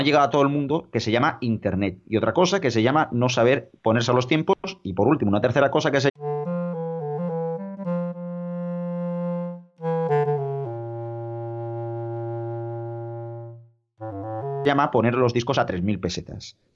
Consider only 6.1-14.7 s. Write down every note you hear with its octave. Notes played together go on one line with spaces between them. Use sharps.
D3
F3
E3
D3
F3
E3
G3
G3
F3
F3
E3
D3
D3
C#3
A#2
A2
G2
A2
C#3